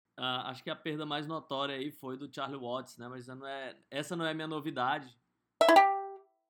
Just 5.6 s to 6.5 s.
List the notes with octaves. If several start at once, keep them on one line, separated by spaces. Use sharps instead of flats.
E5
E4
G4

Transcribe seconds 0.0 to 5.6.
Ah, acho que a perda mais notória aí foi do Charlie Watts, né? Mas essa não é, essa não é minha novidade,